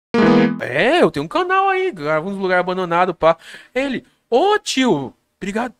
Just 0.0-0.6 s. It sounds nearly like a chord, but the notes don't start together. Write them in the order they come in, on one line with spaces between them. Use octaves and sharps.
A#3 G#3 E3 B3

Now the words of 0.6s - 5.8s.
É, eu tenho um canal aí, gravo uns lugares abandonados, pá. Ele, ô tio, obrigado.